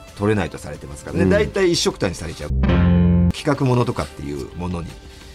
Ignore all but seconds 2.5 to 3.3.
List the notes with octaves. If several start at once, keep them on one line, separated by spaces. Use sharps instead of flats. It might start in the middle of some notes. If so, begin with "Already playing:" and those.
Already playing: C2
G3
F2 F3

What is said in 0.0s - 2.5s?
取れないとされてますからね、うん。大体一色単にされちゃう。